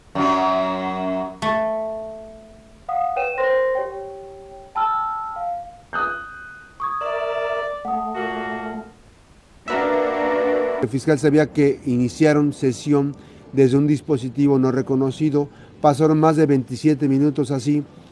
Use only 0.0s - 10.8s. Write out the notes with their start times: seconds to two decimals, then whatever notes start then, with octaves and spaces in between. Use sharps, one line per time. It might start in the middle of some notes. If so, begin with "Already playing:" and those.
0.15 F#2 F#3
1.42 A3
2.89 F5 F#5 D#6
3.16 B4 C#5 G5 D#7 E7
3.38 A#4 C5 C6 A#6
3.75 G4 C#5 G5
4.75 G5 A5 B5 E6 F6
5.36 F5
5.93 D#6 F#6 G6
6.80 C#6 D#6 G#6
7.01 A#4 D5 E5
7.85 A3 F#5 D#6
8.15 A#2 A#3 F#4
9.68 A#3 D4 F#4 A#4 B4 E5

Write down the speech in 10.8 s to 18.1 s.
el fiscal sabía que iniciaron sesión desde un dispositivo no reconocido, pasaron más de 27 minutos así,